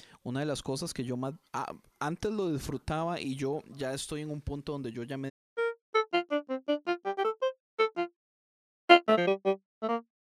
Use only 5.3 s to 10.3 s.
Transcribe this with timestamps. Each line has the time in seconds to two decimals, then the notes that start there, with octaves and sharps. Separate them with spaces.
5.58 A#4
5.95 A4
6.14 F4
6.32 D4
6.50 C4
6.68 D4
6.87 F4
7.05 G4
7.18 G4
7.24 A4
7.42 C5
7.79 A4
7.97 F4
8.90 F4
9.08 A3
9.17 F3
9.27 G3
9.45 G3
9.83 A3
9.89 A#3